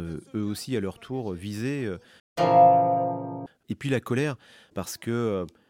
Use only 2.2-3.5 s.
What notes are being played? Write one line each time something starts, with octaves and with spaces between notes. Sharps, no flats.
A#2 C#3 E3 F3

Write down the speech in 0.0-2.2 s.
euh, eux aussi à leur tour visés. Euh.